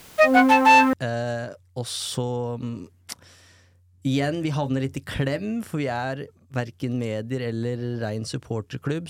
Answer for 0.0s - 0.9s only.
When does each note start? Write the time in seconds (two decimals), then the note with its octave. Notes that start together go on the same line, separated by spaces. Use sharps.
0.18 C4 D#5
0.34 F#5
0.49 A5
0.65 A5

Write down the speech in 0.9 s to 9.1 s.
eh, og så mm, Igjen, vi havner litt i klem, for vi er verken medier eller rein supporterklubb,